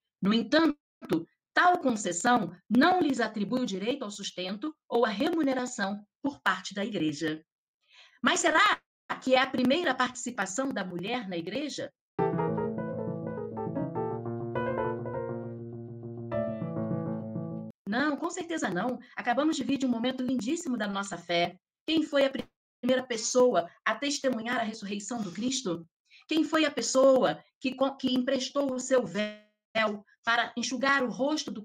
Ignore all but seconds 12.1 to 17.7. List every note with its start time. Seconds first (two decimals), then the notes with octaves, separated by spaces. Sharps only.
12.19 E3 G4 A4
12.33 E3
12.38 G#4 A#4
12.47 A2
12.57 G#4 A#4
12.63 A2
12.77 E3 B4
12.88 A2 C5
12.98 A4 B4
13.07 E3
13.22 A2 B4
13.37 A2 G#4 A#4
13.51 A2
13.57 G4 A4
13.66 E3
13.75 C#4 D#4
13.81 E3
13.95 A#2 G4 A4
14.11 A#2
14.25 A#2
14.40 A#2
14.55 A#2 B4
14.66 A#2 C5
14.77 A4 B4
14.84 A#2
14.99 A#2
15.06 B4
15.13 A#2 A#4 C5
15.29 A#2
15.43 A#2
15.59 A#2
15.72 A#2
15.88 A#2
16.03 A#2
16.17 A#2
16.32 A2 D5 E5
16.47 A2
16.61 E3
16.76 A2
16.91 E3
17.06 A2
17.20 A2
17.35 E3
17.51 A2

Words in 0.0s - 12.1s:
No entanto, tal concessão não lhes atribui o direito ao sustento ou à remuneração por parte da Igreja. Mas será que é a primeira participação da mulher na Igreja?